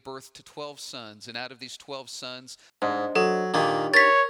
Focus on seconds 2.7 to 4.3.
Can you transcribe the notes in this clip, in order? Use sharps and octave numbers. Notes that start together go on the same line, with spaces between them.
G#2 D4 C5 D#5
F#3 A4
A#2 D#3 A#3 D4 D#4 G4
A#4 C#5 A6 B6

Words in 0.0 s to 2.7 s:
birth to 12 sons, and out of these 12 sons